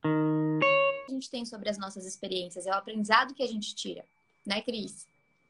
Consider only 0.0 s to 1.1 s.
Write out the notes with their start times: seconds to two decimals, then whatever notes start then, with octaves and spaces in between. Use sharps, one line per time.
0.04 D#3
0.62 C#5